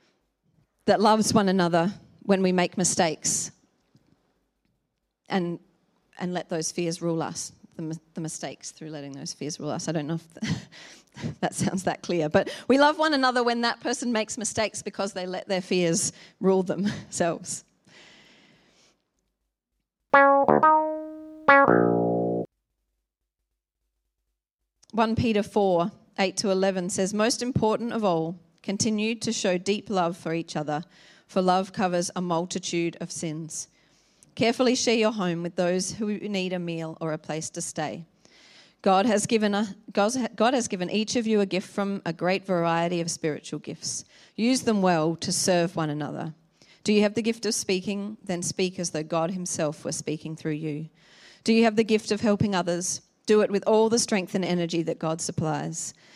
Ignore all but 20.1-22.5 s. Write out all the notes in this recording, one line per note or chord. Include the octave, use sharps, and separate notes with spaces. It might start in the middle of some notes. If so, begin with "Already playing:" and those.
C#4
D2
D#4
C#4
A#1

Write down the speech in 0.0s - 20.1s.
that loves one another when we make mistakes and, and let those fears rule us, the, the mistakes through letting those fears rule us. I don't know if the, that sounds that clear, but we love one another when that person makes mistakes because they let their fears rule themselves.